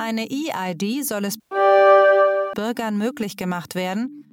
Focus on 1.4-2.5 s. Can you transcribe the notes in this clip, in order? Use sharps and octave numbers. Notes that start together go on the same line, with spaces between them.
G4 D5